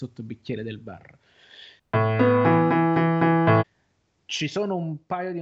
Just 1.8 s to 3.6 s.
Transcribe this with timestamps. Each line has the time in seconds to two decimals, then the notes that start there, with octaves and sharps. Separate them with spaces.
1.93 A2
2.19 B3
2.45 E3
2.70 E3
2.96 E3
3.21 E3
3.47 A2